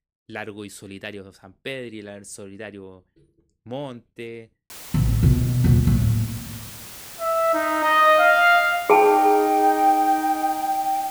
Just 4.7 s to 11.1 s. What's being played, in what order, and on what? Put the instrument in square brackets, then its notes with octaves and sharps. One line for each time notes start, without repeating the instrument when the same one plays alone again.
[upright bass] A1
B2
D#1
A2
[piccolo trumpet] E5
D#4
D#5
F5
[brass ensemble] D#4 [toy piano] G#4 A5 [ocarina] G5